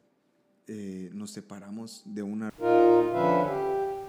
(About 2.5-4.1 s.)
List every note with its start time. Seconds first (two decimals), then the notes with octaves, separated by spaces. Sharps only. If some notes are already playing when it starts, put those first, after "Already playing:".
2.60 A#2 D#4 F4 A#4
3.13 D3 F3 C#4 B4 E5 F5
3.47 G4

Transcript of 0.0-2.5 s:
eh, nos separamos de una